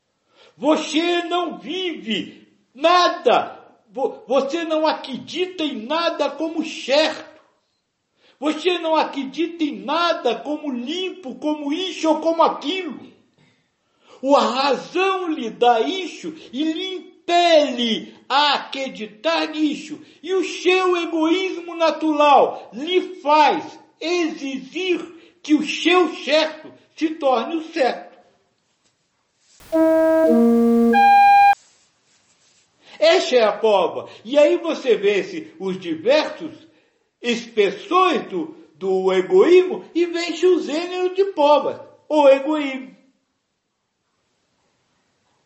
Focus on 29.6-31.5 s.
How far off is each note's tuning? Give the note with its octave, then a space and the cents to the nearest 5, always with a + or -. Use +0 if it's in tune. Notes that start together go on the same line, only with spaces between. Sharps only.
E4 -45
A#3 +0
G5 +45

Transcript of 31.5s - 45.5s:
Essa é a prova. E aí você vê os diversos expressões do, do egoísmo e vence o gênero de provas, o egoísmo.